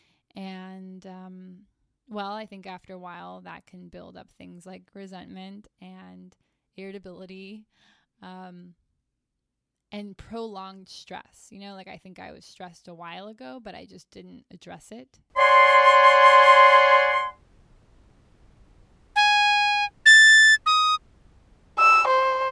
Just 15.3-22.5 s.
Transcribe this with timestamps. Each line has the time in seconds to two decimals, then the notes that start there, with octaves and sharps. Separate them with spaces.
15.37 C#5 D5 F#5 G#5 C6
19.16 G#5
20.06 A6
20.66 D#6
21.79 E6
22.08 C5